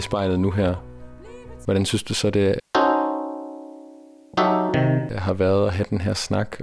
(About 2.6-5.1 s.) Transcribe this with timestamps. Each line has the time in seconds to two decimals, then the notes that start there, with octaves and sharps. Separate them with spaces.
2.75 C#4 D#4 F#4 A4 C5
4.37 F#3 D#4 F#4 G4 A4 E5
4.74 C3 D#3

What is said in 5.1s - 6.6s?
har været at have den her snak,